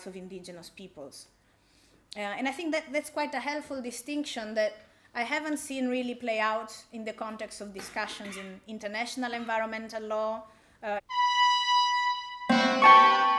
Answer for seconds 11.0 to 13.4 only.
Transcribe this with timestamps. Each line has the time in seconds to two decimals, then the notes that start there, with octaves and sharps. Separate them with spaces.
11.11 B5
12.49 C4 E4 F#4
12.82 G4 B4 G5 A5 B5 C#6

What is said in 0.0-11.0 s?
of indigenous peoples. Uh, and I think that that's quite a helpful distinction that I haven't seen really play out in the context of discussions in international environmental law. Uh,